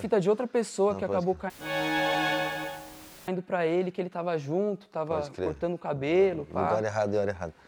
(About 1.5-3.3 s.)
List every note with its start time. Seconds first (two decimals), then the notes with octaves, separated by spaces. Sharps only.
1.62 D#3 C#5 F#5 G#5 A5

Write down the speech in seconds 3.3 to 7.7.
caindo pra ele, que ele tava junto, tava cortando o cabelo. Pá. Lugar errado e hora errada.